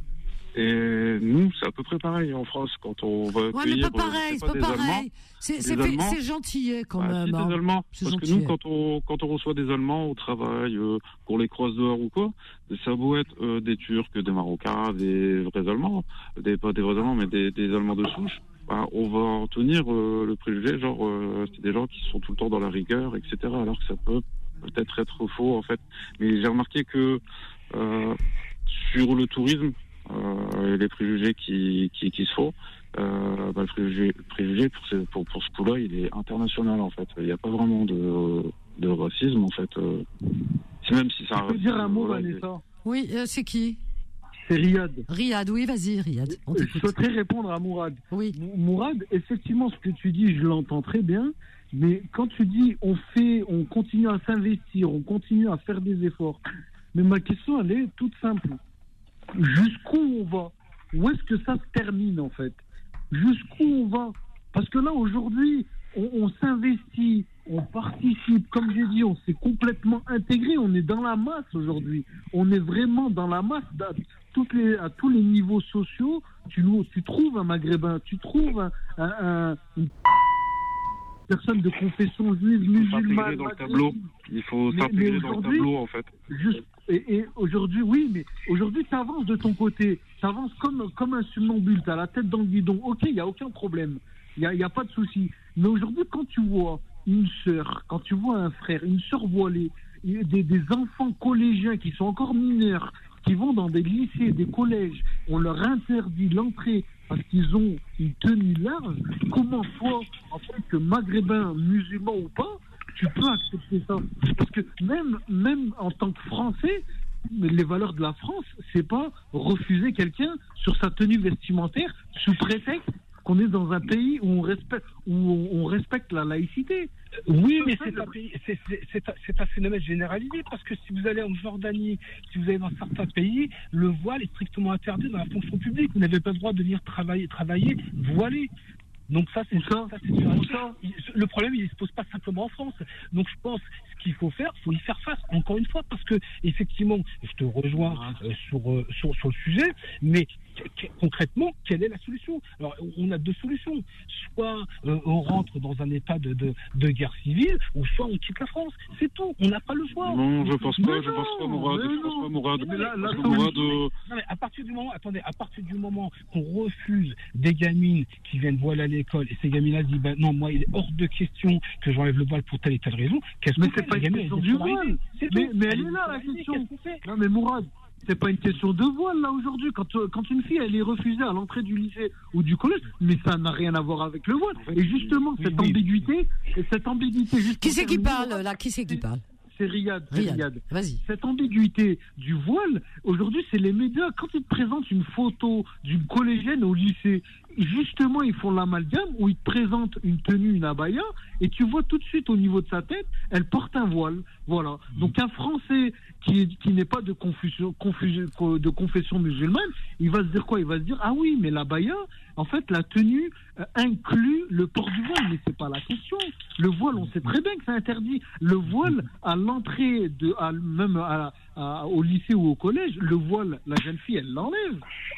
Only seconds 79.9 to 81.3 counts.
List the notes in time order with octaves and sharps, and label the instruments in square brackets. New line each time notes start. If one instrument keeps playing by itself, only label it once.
[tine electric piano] B5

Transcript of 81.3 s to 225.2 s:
personne de confession juive, musulmane. dans le tableau. Il faut s'intégrer dans le tableau, en fait. et, aujourd'hui, oui, mais aujourd'hui, ça avance de ton côté. Ça avance comme, comme un somnambule, à la tête dans le guidon. Ok, il n'y a aucun problème. Il n'y a, y a pas de souci. Mais aujourd'hui, quand tu vois une sœur, quand tu vois un frère, une sœur voilée, des, des enfants collégiens qui sont encore mineurs, qui vont dans des lycées, des collèges, on leur interdit l'entrée parce qu'ils ont une tenue large, comment toi, en tant que maghrébin, musulman ou pas, tu peux accepter ça? Parce que même, même en tant que Français, les valeurs de la France, c'est pas refuser quelqu'un sur sa tenue vestimentaire sous prétexte qu'on est dans un pays où on respecte, où on respecte la laïcité. Oui, mais c'est un, phénomène généralisé parce que si vous allez en Jordanie, si vous allez dans certains pays, le voile est strictement interdit dans la fonction publique. Vous n'avez pas le droit de venir travailler, travailler voilé. Donc ça, c'est ça. ça, Le problème, il ne se pose pas simplement en France. Donc je pense ce qu'il faut faire, faut y faire face. Encore une fois, parce que effectivement, je te rejoins euh, sur, euh, sur sur le sujet, mais concrètement, quelle est la solution Alors, on a deux solutions. Soit euh, on rentre dans un état de, de, de, guerre civile, ou soit on quitte la France. C'est tout. On n'a pas le choix. Non, je pense pas. je pense pas, Mourad. Je pense pas, Mourad. Mais là, non, mais à partir du moment, attendez, à partir du moment qu'on refuse des gamines qui viennent voiler à l'école, et ces gamines-là disent, ben non, moi, il est hors de question que j'enlève le voile pour telle et telle raison. Qu'est-ce mais c'est pas une question du voile. Mais, mais elle est là, la question. Non, mais Mourad, c'est pas une question de voile là aujourd'hui. Quand, euh, quand une fille elle est refusée à l'entrée du lycée ou du collège, mais ça n'a rien à voir avec le voile. Et justement cette ambiguïté, cette ambiguïté. qui c'est qui parle là? Qui c'est qui parle? c'est Riyad. Riyad. Vas-y. Cette ambiguïté du voile, aujourd'hui, c'est les médias. Quand ils te présentent une photo d'une collégienne au lycée, justement, ils font l'amalgame où ils te présentent une tenue, une abaya, et tu vois tout de suite au niveau de sa tête, elle porte un voile. Voilà. Mm. Donc un Français qui, qui n'est pas de, confusion, de confession musulmane, il va se dire quoi? Il va se dire, ah oui, mais l'abaya, en fait, la tenue euh, inclut le port du voile, mais c'est pas la question. Le voile, on sait très bien que c'est interdit. Le voile, à l'entrée de, à, même à, au lycée ou au collège, le voile, la jeune fille, elle l'enlève.